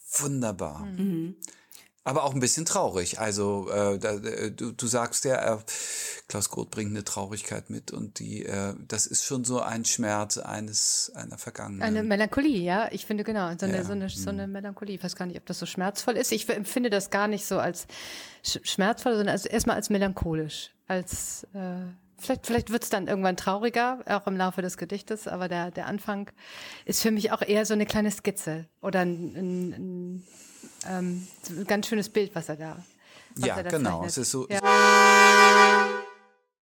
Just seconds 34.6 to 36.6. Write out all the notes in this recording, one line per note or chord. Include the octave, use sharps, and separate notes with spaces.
G#3 G4 B4